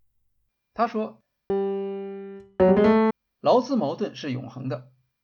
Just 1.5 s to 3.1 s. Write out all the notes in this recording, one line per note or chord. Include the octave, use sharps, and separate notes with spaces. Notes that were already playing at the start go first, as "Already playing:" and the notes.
Already playing: G3
F#3
G3
G#3
A3